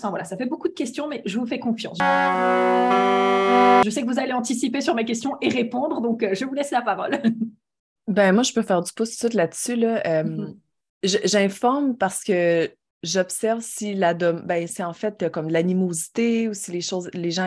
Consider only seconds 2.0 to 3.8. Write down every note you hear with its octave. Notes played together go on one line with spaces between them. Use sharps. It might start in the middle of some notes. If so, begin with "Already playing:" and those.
Already playing: F#3 C#4
B3
G3
B3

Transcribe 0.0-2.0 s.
Enfin voilà, ça fait beaucoup de questions, mais je vous fais confiance.